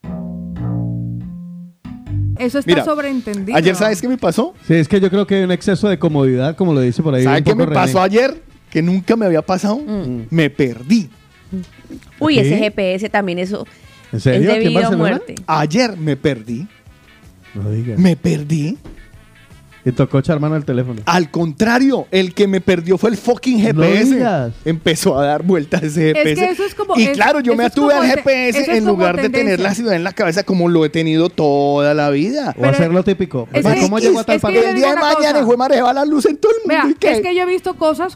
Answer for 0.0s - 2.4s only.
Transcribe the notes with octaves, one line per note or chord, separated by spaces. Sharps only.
D#2 F3
A#1
F3
B3
G1